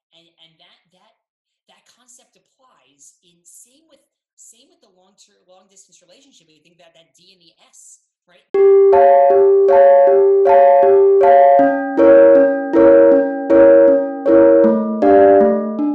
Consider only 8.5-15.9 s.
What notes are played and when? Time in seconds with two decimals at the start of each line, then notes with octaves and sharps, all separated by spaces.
8.54 G4
8.93 C#5 F5 A5
9.30 G4
9.69 C#5 F5 A5
10.07 G4
10.45 C#5 F5 A5
10.83 G4
11.21 C#5 F5 A5
11.59 C#4
11.97 E4 A#4 C#5
12.35 C#4
12.73 E4 A#4 C#5
13.12 C#4
13.50 E4 A#4 C#5
13.88 C#4
14.26 E4 A#4 C#5
14.64 A3
15.02 D4 G4 D5 F5
15.41 A3
15.79 D4